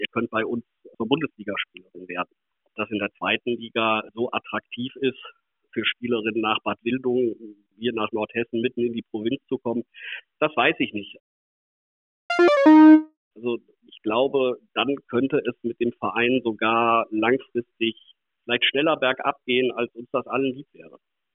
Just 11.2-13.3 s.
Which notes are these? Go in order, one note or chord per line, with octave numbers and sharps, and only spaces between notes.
F5
F4
D5
C#5
D#4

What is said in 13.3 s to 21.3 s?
Also ich glaube, dann könnte es mit dem Verein sogar langfristig vielleicht schneller bergab gehen, als uns das allen lieb wäre.